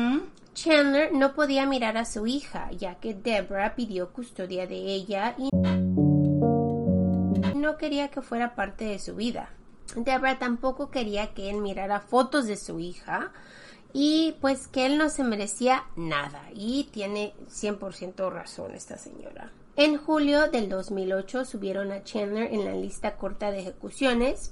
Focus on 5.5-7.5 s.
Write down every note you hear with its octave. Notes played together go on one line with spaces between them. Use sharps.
F#2
D3
A#3
F#2
G3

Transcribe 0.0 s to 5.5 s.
Chandler no podía mirar a su hija, ya que Deborah pidió custodia de ella y